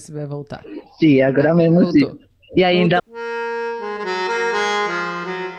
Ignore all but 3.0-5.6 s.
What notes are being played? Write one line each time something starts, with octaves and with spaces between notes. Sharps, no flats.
A#3
G#3
G#3
F#3
A#3
G#3
F3
F#3